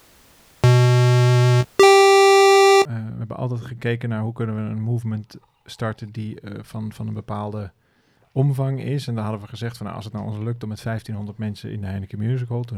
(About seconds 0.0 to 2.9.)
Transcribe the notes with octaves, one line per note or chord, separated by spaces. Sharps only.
B2
G4 G5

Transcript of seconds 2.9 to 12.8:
we hebben altijd gekeken naar hoe kunnen we een movement starten die eh, van, van een bepaalde omvang is. En daar hadden we gezegd van nou, als het nou ons lukt om met 1500 mensen in de Heineken Music Hall, toen